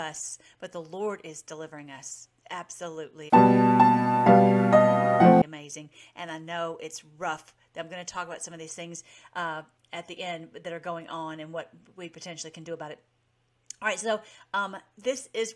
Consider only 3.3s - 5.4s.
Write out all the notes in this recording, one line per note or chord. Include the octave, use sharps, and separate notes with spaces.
B2 G3 B3 A5
A5
B2 G3 B3 F5
D#5
F3 A3 C4 F#5